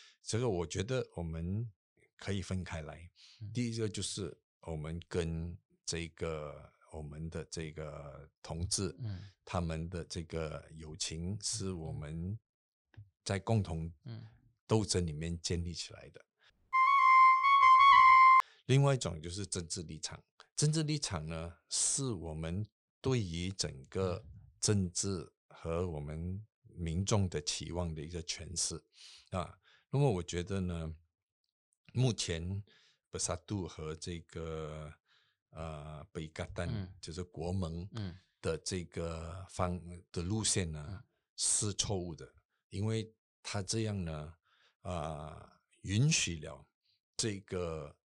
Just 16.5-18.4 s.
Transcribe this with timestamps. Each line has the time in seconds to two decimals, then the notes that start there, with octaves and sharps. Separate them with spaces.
16.74 C6
16.87 C#6
16.99 C6
17.44 C#6
17.62 C6
17.79 C#6
17.92 B5
17.97 C6